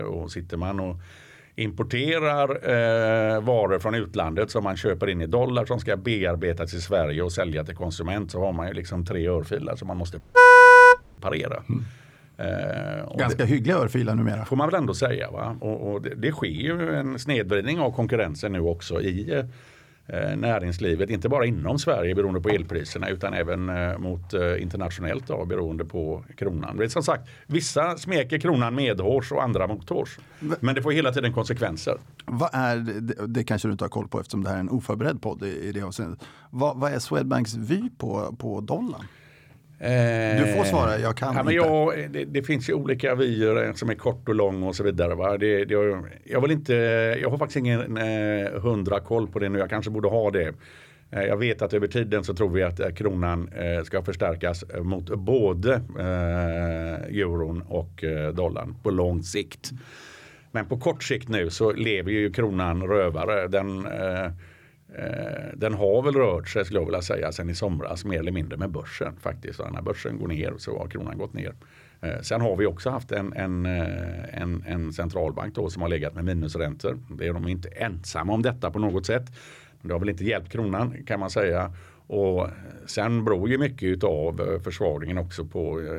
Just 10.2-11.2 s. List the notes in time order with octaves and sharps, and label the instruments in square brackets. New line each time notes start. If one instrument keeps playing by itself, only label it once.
[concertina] B4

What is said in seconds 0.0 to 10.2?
Och sitter man och importerar eh, varor från utlandet som man köper in i dollar som ska bearbetas i Sverige och sälja till konsument så har man ju liksom tre örfilar som man måste